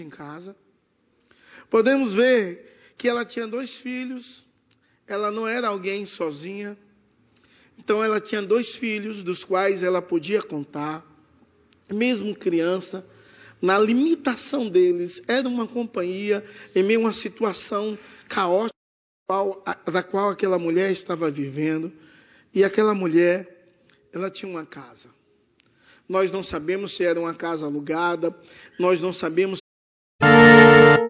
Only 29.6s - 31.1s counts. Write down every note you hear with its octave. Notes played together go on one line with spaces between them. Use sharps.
D3 A#3 A4 A#4 F5